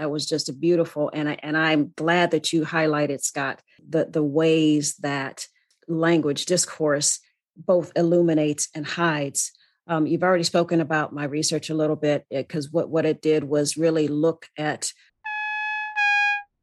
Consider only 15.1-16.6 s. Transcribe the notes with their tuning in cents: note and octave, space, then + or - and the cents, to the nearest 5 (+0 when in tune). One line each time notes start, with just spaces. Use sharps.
G#5 +40
G#5 -20